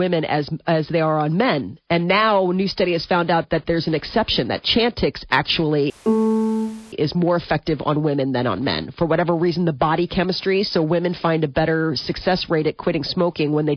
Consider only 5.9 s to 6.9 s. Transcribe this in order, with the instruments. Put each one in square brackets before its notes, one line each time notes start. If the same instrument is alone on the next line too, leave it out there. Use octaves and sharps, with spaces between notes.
[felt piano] A3